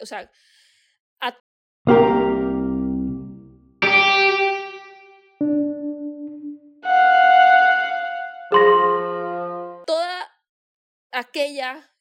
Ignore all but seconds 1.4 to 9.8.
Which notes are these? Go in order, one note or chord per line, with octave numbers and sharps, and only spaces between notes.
C2 A#3 G4 A#4
G4
D4
F5 F#5
F3 G#4 C6 A#6